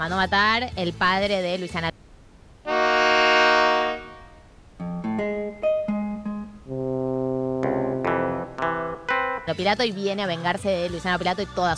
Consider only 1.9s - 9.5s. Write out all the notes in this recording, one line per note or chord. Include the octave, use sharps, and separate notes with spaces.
A#3 D#4 F#4
F2
A2
G#3
D#5
G#3
G#3
C3
C#2
F2 E3
C3 E3
C4 B4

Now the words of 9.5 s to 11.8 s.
Lopilato y viene a vengarse de Luisana Lopilato y toda